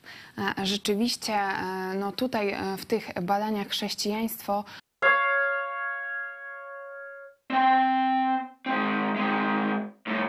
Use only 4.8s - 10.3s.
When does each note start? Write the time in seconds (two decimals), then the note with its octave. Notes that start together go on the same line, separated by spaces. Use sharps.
5.02 C#5 F5
7.50 C4 G5
8.66 G#3 C4
9.16 G#3 C4
10.07 C2 A2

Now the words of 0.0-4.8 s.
E, rzeczywiście, e, no tutaj e, w tych badaniach chrześcijaństwo